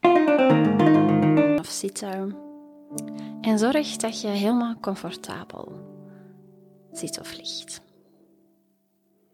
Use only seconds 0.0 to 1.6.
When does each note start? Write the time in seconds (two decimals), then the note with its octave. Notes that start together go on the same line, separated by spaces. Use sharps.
0.05 F4
0.15 D#4
0.28 D4
0.39 C4
0.50 D#3 A#3
0.65 G#2
0.79 D#3 F4
0.86 D#4
0.94 G#2 F4
1.09 D#3
1.22 D#3
1.37 D4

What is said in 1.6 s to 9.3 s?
of zitten. En zorg dat je helemaal comfortabel zit of ligt.